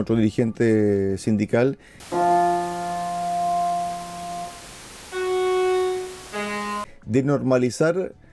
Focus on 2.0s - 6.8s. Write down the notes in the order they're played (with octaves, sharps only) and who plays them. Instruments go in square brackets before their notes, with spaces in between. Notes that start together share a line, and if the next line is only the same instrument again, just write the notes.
[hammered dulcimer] F3 F4
[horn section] F#4
G#3